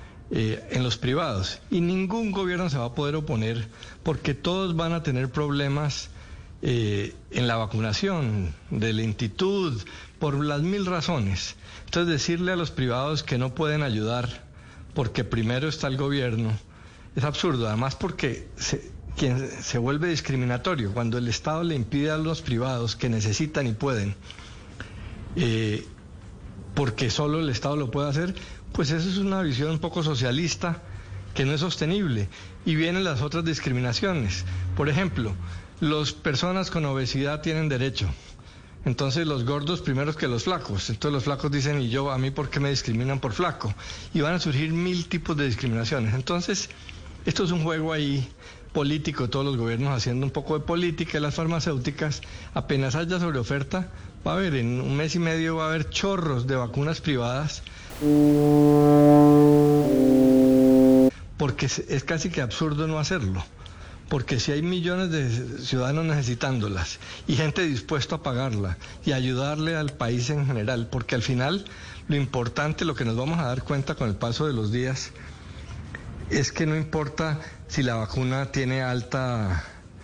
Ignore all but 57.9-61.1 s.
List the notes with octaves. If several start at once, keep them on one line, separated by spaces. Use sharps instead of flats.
D3
C3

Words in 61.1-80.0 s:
porque es casi que absurdo no hacerlo. Porque si hay millones de ciudadanos necesitándolas y gente dispuesta a pagarla y ayudarle al país en general, porque al final lo importante, lo que nos vamos a dar cuenta con el paso de los días, es que no importa si la vacuna tiene alta